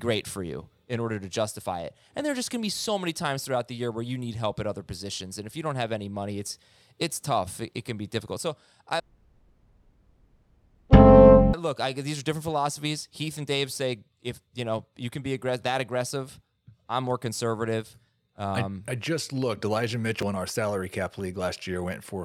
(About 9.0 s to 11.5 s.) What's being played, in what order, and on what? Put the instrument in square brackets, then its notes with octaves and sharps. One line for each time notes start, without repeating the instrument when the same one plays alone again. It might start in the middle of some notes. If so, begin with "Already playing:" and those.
[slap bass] F#1 F#2 G#3 [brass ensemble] A3 C4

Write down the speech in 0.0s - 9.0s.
great for you in order to justify it. And there are just going to be so many times throughout the year where you need help at other positions, and if you don't have any money, it's it's tough. It, it can be difficult. So I